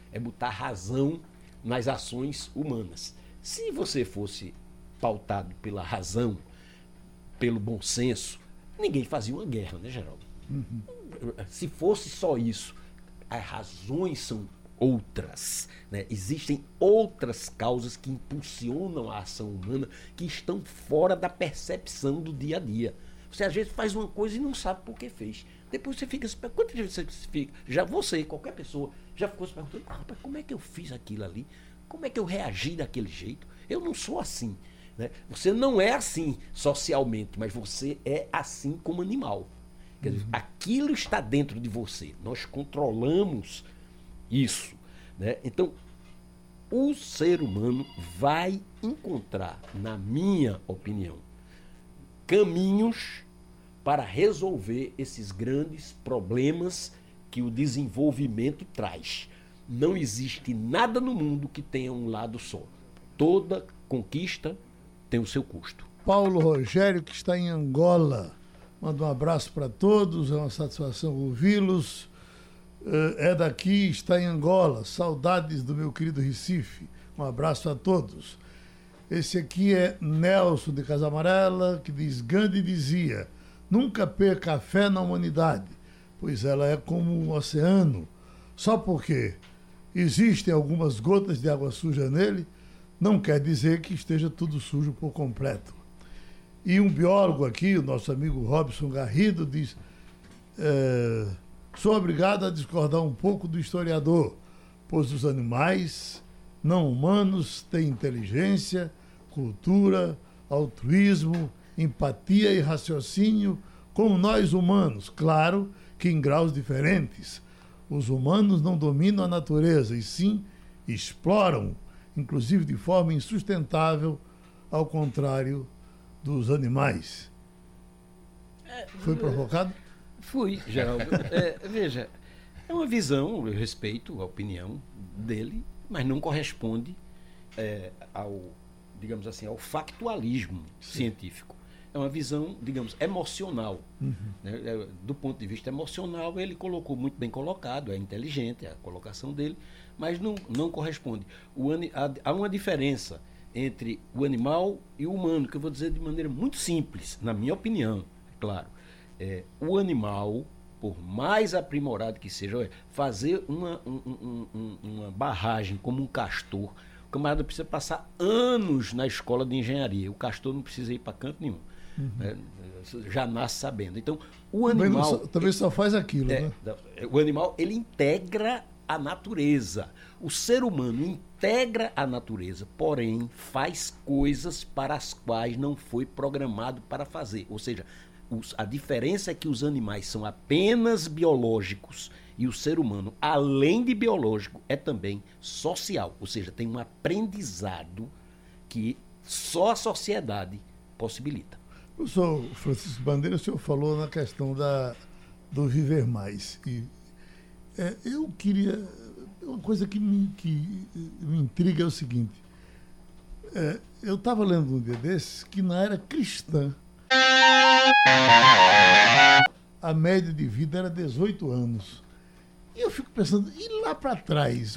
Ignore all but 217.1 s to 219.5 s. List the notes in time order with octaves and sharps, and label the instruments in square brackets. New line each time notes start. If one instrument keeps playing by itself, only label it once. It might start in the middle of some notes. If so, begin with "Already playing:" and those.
Already playing: [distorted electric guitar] C4
[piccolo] A#5
G#5
A#5
G#5
[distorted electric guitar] C3
[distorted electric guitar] A#2 [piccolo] A#5
[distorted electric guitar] C3 [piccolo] C6
[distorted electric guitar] F#2 [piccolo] A#5
[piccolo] F#5
[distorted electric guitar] G#2 [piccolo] G#5
[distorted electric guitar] F#2
G#2
A#2
[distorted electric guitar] C#3 [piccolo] F#5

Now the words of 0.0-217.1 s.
é botar razão nas ações humanas. Se você fosse pautado pela razão, pelo bom senso, ninguém fazia uma guerra, né, Geraldo? Uhum. Se fosse só isso, as razões são outras. Né? Existem outras causas que impulsionam a ação humana que estão fora da percepção do dia a dia. Você às vezes faz uma coisa e não sabe por que fez. Depois você fica se perguntando, quantas vezes você fica? Já você, qualquer pessoa, já ficou se perguntando, ah, rapaz, como é que eu fiz aquilo ali? Como é que eu reagi daquele jeito? Eu não sou assim. Né? Você não é assim socialmente, mas você é assim como animal. Quer dizer, uhum. aquilo está dentro de você. Nós controlamos isso. Né? Então, o ser humano vai encontrar, na minha opinião, caminhos para resolver esses grandes problemas que o desenvolvimento traz. Não existe nada no mundo que tenha um lado só. Toda conquista tem o seu custo. Paulo Rogério, que está em Angola. Manda um abraço para todos, é uma satisfação ouvi-los. Eh, é daqui, está em Angola. Saudades do meu querido Recife. Um abraço a todos. Esse aqui é Nelson de Casa Amarela, que diz: Gandhi dizia, nunca perca a fé na humanidade, pois ela é como um oceano. Só porque existem algumas gotas de água suja nele, não quer dizer que esteja tudo sujo por completo. E um biólogo aqui, o nosso amigo Robson Garrido, diz: é, sou obrigado a discordar um pouco do historiador, pois os animais não humanos têm inteligência, cultura, altruísmo, empatia e raciocínio como nós humanos, claro que em graus diferentes. Os humanos não dominam a natureza e sim exploram inclusive de forma insustentável, ao contrário dos animais. É, Foi provocado? Fui, Geraldo. é, veja, é uma visão, eu respeito a opinião dele, mas não corresponde é, ao, digamos assim, ao factualismo Sim. científico é uma visão, digamos, emocional. Uhum. Né? É, do ponto de vista emocional, ele colocou muito bem colocado, é inteligente a colocação dele, mas não, não corresponde. O, há uma diferença entre o animal e o humano, que eu vou dizer de maneira muito simples, na minha opinião, é claro. É, o animal, por mais aprimorado que seja, fazer uma, um, um, uma barragem como um castor, o camarada precisa passar anos na escola de engenharia. O castor não precisa ir para canto nenhum. Uhum. Né? Já nasce sabendo. Então, o animal. Também, também só faz aquilo, é, né? O animal, ele integra a natureza. O ser humano integra a natureza, porém faz coisas para as quais não foi programado para fazer. Ou seja, os, a diferença é que os animais são apenas biológicos e o ser humano, além de biológico, é também social. Ou seja, tem um aprendizado que só a sociedade possibilita. Professor Francisco Bandeira, o senhor falou na questão da, do viver mais. E é, eu queria. Uma coisa que me, que me intriga é o seguinte. É, eu estava lendo um dia desses que na era cristã